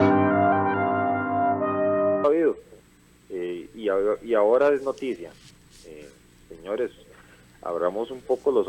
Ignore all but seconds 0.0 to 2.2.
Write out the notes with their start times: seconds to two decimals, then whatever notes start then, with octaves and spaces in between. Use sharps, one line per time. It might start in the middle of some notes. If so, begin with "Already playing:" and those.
Already playing: G#1 G2 G3
0.09 G5
0.31 F5
0.52 G5
0.64 G5
0.74 F5
1.60 D#5